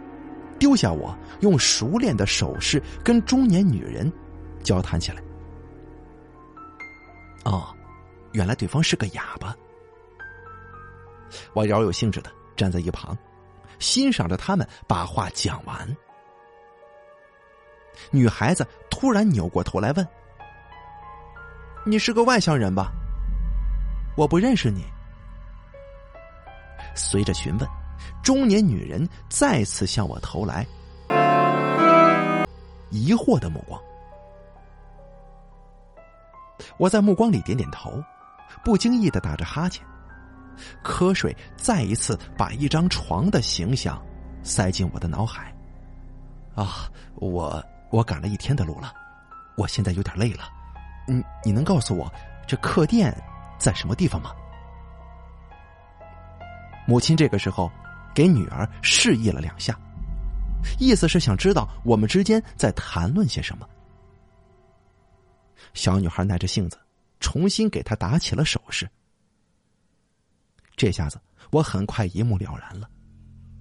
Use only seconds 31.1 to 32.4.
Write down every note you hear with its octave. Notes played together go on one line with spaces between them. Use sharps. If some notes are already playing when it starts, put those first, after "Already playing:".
Already playing: D3 F#3 A3 C4 F4
E3 G3 B3 D#4 E4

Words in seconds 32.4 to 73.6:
疑惑的目光，我在目光里点点头，不经意的打着哈欠，瞌睡再一次把一张床的形象塞进我的脑海。啊，我我赶了一天的路了，我现在有点累了，你你能告诉我这客店在什么地方吗？母亲这个时候。给女儿示意了两下，意思是想知道我们之间在谈论些什么。小女孩耐着性子，重新给他打起了手势。这下子我很快一目了然了。